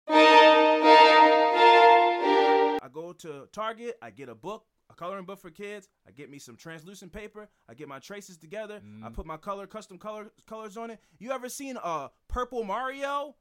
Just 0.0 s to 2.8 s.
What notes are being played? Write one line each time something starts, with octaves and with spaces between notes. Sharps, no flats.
D#4 A#4 D#5 A5
D#4 A#4 F5 A5
F4 A#4 F5 A5
D4 G4 A#4